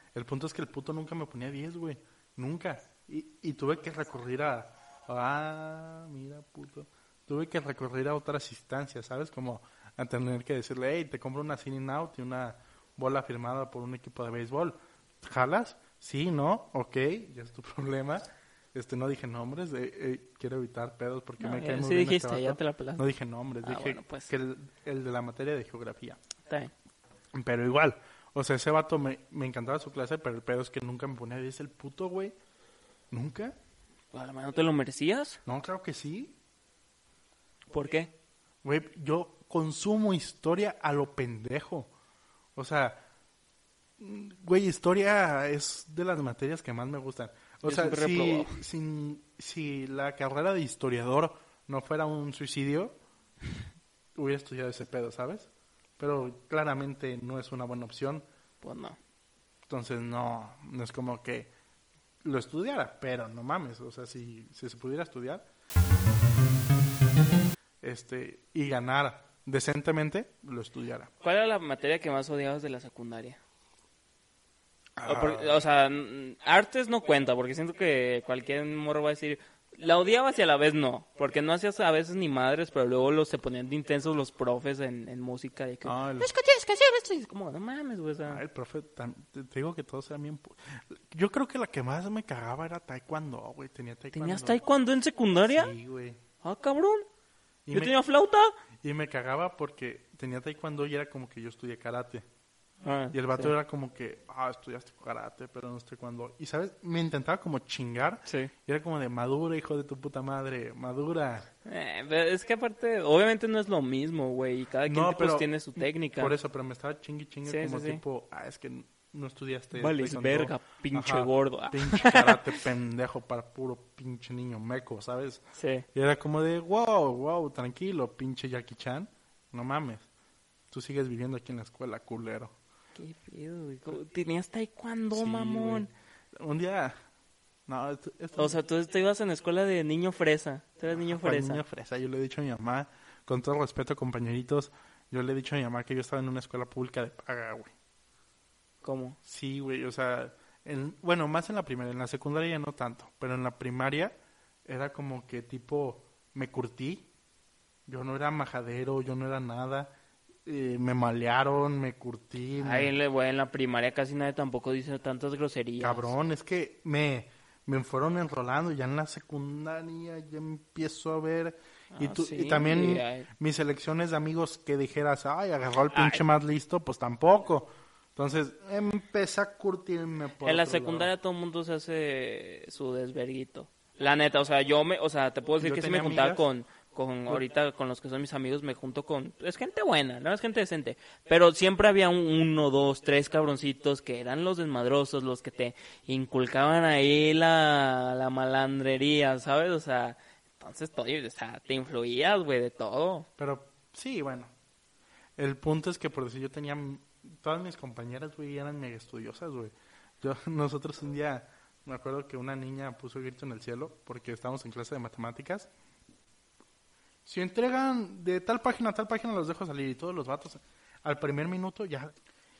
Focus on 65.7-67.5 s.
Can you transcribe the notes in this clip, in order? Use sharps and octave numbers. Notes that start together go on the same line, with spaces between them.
F2
F#2
A2
A#2
C3
C#3
C3
D#3
F3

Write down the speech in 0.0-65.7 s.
El punto es que el puto nunca me ponía 10, güey, nunca. Y, y tuve que recurrir a... Ah, mira, puto. Tuve que recurrir a otras instancias, ¿sabes? Como a tener que decirle, hey, te compro una Sinning Out y una bola firmada por un equipo de béisbol. ¿Jalas? Sí, no, ok, ya es tu problema. Este, no dije nombres, de, eh, quiero evitar pedos porque No, me cae muy sí bien este dijiste, ya te la pelaste. No dije nombres, Ah, dije bueno, pues. que el, el de la materia de geografía. Está bien. Pero igual, o sea, ese vato me, me encantaba su clase, pero el pedo es que nunca me ponía a decir el puto, güey. ¿Nunca? A lo mejor no te lo merecías. No, claro que sí. ¿Por qué? Güey, yo consumo historia a lo pendejo. O sea, güey, historia es de las materias que más me gustan. O Yo sea, si, sin- si la carrera de historiador no fuera un suicidio, hubiera estudiado ese pedo, ¿sabes? Pero claramente no es una buena opción. Pues no. Entonces no, no es como que lo estudiara, pero no mames, o sea, si, si se pudiera estudiar